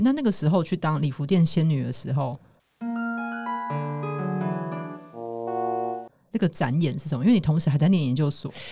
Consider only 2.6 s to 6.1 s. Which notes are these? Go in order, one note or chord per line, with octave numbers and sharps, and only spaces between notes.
A#3
F6
G#5
F#6
B5
D3
G#4
F#3
E3
D4
A#2
F#4